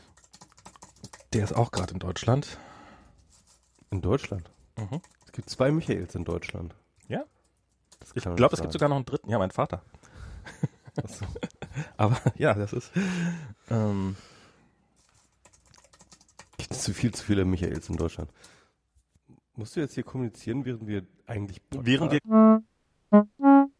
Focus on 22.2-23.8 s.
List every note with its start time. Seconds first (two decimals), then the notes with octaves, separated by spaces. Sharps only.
22.27 A3
23.13 G#3
23.42 C#4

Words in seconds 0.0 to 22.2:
der ist auch gerade in Deutschland. In Deutschland. Mhm. Es gibt zwei Michaels in Deutschland. Ja? Ich glaube, es gibt sogar noch einen dritten. Ja, mein Vater. So. Aber ja, das ist. Ähm, Gibt es zu viel, zu viele Michaels in Deutschland. Musst du jetzt hier kommunizieren, während wir eigentlich während wir podcasten?